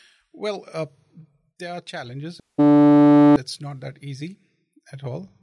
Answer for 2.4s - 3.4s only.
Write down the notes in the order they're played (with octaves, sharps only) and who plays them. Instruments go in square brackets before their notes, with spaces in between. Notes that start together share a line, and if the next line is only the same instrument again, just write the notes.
[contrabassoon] D3